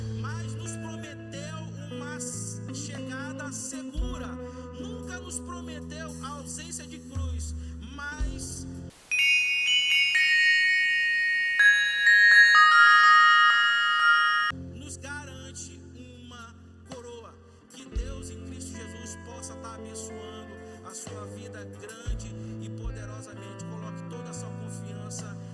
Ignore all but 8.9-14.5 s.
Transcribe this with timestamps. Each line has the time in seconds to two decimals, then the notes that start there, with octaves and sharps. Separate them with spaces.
9.11 D#7
9.19 C#7 F7
9.66 D#7 F#7
9.90 C#7 F7
10.15 A#6 C#7
11.59 G#6
12.07 A#6
12.31 G#6
12.55 D#6
12.71 F6
12.87 D#6
13.03 D#6
13.50 D#6
13.99 F6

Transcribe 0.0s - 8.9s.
mas nos prometeu uma chegada segura. Nunca nos prometeu a ausência de cruz, mas